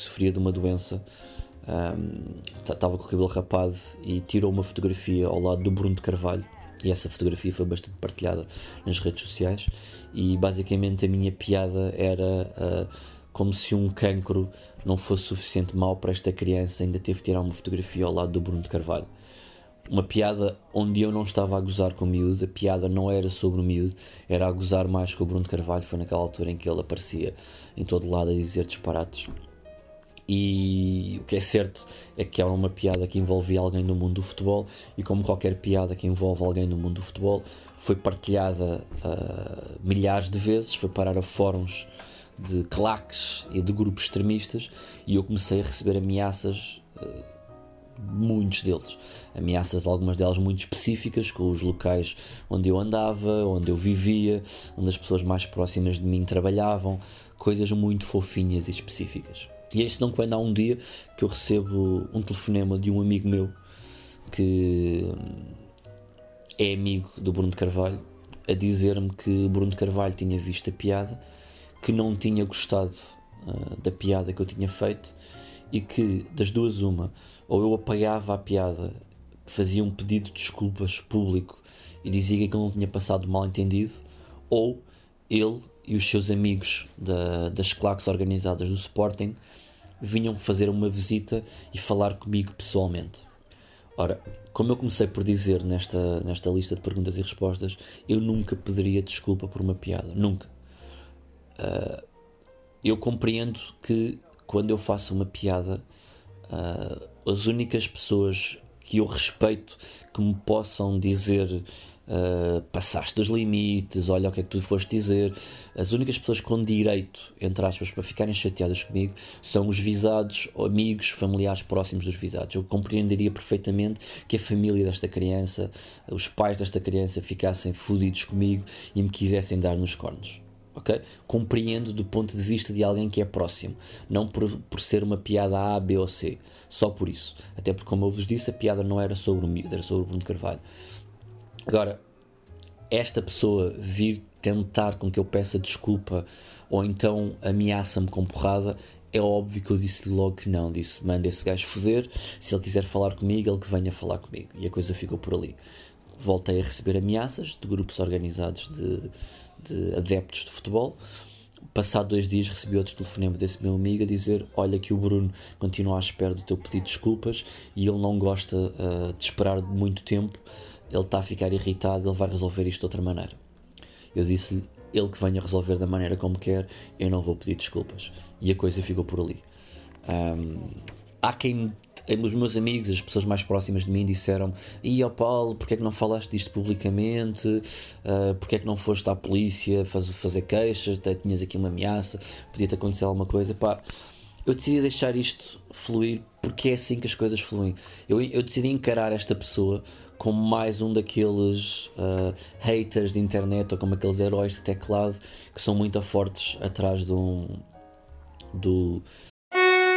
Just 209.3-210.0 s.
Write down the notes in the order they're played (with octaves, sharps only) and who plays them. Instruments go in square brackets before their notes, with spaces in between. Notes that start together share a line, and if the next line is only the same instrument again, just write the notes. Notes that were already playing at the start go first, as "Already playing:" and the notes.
[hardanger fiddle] F#4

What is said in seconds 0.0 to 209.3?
sofria de uma doença. Estava um, com o cabelo rapado e tirou uma fotografia ao lado do Bruno de Carvalho. E essa fotografia foi bastante partilhada nas redes sociais. E basicamente a minha piada era uh, como se um cancro não fosse suficiente mal para esta criança ainda teve que tirar uma fotografia ao lado do Bruno de Carvalho uma piada onde eu não estava a gozar com o miúdo, a piada não era sobre o miúdo, era a gozar mais com o Bruno de Carvalho, foi naquela altura em que ele aparecia em todo lado a dizer disparates e o que é certo é que era uma piada que envolvia alguém do mundo do futebol, e como qualquer piada que envolve alguém do mundo do futebol, foi partilhada uh, milhares de vezes, foi parar a fóruns de claques e de grupos extremistas, e eu comecei a receber ameaças. Uh, muitos deles, ameaças, algumas delas muito específicas, com os locais onde eu andava, onde eu vivia, onde as pessoas mais próximas de mim trabalhavam, coisas muito fofinhas e específicas. E este não quando há um dia que eu recebo um telefonema de um amigo meu que é amigo do Bruno de Carvalho a dizer-me que Bruno de Carvalho tinha visto a piada, que não tinha gostado uh, da piada que eu tinha feito e que das duas uma, ou eu apagava a piada, fazia um pedido de desculpas público e dizia que ele não tinha passado mal entendido, ou ele e os seus amigos da, das claques organizadas do Sporting vinham fazer uma visita e falar comigo pessoalmente. Ora, como eu comecei por dizer nesta, nesta lista de perguntas e respostas, eu nunca pediria desculpa por uma piada. Nunca. Uh, eu compreendo que quando eu faço uma piada, uh, as únicas pessoas que eu respeito que me possam dizer uh, passaste dos limites, olha o que é que tu foste dizer. As únicas pessoas com direito, entre aspas, para ficarem chateadas comigo são os visados, amigos, familiares próximos dos visados. Eu compreenderia perfeitamente que a família desta criança, os pais desta criança ficassem fodidos comigo e me quisessem dar nos cornos. Okay? Compreendo do ponto de vista de alguém que é próximo, não por, por ser uma piada A, B ou C, só por isso. Até porque, como eu vos disse, a piada não era sobre o miúdo, era sobre o Bruno Carvalho. Agora, esta pessoa vir tentar com que eu peça desculpa ou então ameaça-me com porrada, é óbvio que eu disse logo que não. Disse: manda esse gajo foder, se ele quiser falar comigo, ele que venha falar comigo. E a coisa ficou por ali. Voltei a receber ameaças de grupos organizados de, de adeptos de futebol. Passado dois dias recebi outro telefonema desse meu amigo a dizer: Olha, que o Bruno continua à espera do teu pedido de desculpas e ele não gosta uh, de esperar muito tempo ele está a ficar irritado, ele vai resolver isto de outra maneira. Eu disse-lhe, ele que venha resolver da maneira como quer, eu não vou pedir desculpas. E a coisa ficou por ali. Um, há quem os meus amigos, as pessoas mais próximas de mim disseram e ó Paulo, porque é que não falaste disto publicamente? Uh, porque é que não foste à polícia fazer, fazer queixas, até tinhas aqui uma ameaça? Podia-te acontecer alguma coisa, pá eu decidi deixar isto fluir porque é assim que as coisas fluem. Eu, eu decidi encarar esta pessoa como mais um daqueles uh, haters de internet ou como aqueles heróis de teclado que são muito fortes atrás de um, do,